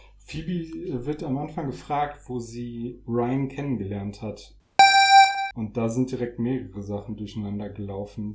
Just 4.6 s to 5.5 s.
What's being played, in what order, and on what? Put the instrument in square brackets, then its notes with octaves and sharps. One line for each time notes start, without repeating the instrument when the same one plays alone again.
[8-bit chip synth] G5